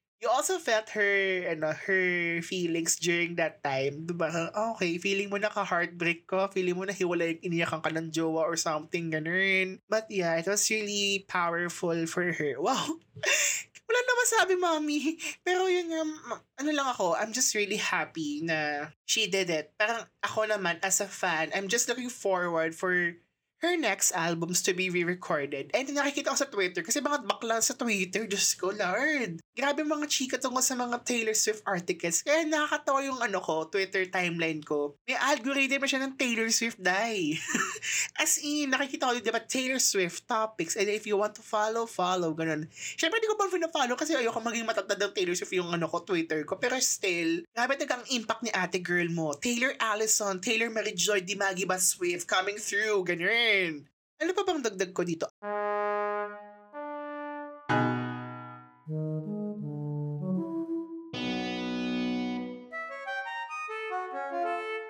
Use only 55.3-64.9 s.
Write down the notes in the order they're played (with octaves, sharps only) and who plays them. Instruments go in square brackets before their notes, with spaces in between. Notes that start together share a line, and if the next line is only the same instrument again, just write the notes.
[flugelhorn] G#3
D4
[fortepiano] B2 D#4 G#4 F#6
[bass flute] D#3
G#3
D3
F#3
E4
E4
[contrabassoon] B1 [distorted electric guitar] B3
[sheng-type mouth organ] E5
C#5
G5
A#5
D#6
A4
F#4
C#4
F4
A4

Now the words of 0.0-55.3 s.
you also felt her ano her feelings during that time diba okay feeling mo naka-heartbreak ko feeling mo na hiwalay iniyakan ka ng jowa or something ganun. But yeah it was really powerful for her. Wow! Wala na masabi mommy pero yun nga ano lang ako I'm just really happy na she did it. Parang ako naman as a fan I'm just looking forward for her next albums to be re-recorded. And nakikita ko sa Twitter, kasi mga bakla sa Twitter, Diyos ko, Lord. Grabe mga chika tungkol sa mga Taylor Swift articles. Kaya nakakatawa yung ano ko, Twitter timeline ko. May algorithm na siya ng Taylor Swift die. As in, nakikita ko yung diba, Taylor Swift topics. And if you want to follow, follow. Ganun. Siyempre, hindi ko pa pina-follow kasi ayoko maging matatad ng Taylor Swift yung ano ko, Twitter ko. Pero still, grabe tagang impact ni ate girl mo. Taylor Allison, Taylor Mary Joy, Dimagiba Swift coming through. Ganun rin. Ano pa bang dagdag ko dito?